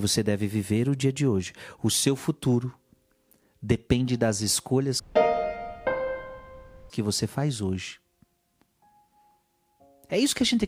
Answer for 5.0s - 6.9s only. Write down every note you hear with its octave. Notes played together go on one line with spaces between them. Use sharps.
A#4 D#5 F5
C5